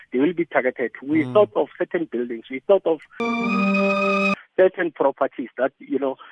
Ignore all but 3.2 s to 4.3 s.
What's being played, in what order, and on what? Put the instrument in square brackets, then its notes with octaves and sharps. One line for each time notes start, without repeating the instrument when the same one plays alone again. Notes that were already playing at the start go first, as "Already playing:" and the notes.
Already playing: [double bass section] A#3 [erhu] D6
[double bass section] G3 [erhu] D#6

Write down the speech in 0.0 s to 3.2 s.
they will be targeted. We mm. thought of certain buildings, we thought of